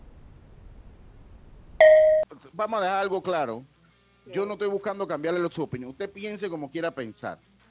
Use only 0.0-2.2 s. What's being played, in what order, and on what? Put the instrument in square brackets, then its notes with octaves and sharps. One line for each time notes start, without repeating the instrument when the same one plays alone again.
[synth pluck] D#5